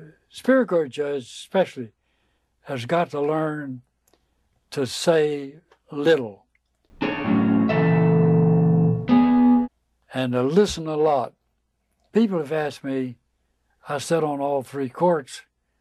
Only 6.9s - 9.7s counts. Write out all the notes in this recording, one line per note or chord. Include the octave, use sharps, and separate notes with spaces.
D4 G#4 C#5
A2 F#3 C#4
A#2 C#3 E3 A4 E5
B3 G#4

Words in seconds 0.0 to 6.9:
Superior Court judge especially, has got to learn to say little